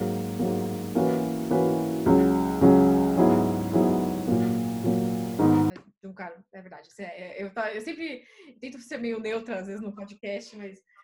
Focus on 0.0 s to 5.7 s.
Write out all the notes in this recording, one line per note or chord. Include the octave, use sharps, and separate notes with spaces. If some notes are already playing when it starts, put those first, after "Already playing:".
Already playing: G#2 F#3 A#3
G#2 F#3 A#3
E3 A#3 C#4 F#4 B4
E3 A#3 C#4 F#4 B4
C#2 C#3 F#3
C#2 C#3 F#3
G#2 F#3 B3 E4 G#4
G#2 F#3 B3 E4 G#4
A#2 F#3 A#3
A#2 F#3 A#3
G#2 D#3 G#3 B3 D#4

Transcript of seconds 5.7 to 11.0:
de um cara, é verdade. É, eu, eu sempre tento ser meio neutra às vezes no podcast, mas